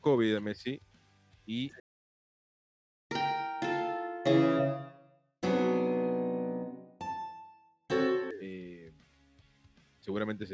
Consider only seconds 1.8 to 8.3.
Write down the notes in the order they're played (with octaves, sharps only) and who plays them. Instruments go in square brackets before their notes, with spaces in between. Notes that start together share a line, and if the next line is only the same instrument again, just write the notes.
[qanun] A#4 G5
F4 A4
C#3 E3 G#4
[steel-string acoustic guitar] C3 F#3 B3 D4 D#4 G#4
A5
C4 F#4 A4 C#5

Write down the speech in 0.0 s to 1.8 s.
COVID a Messi y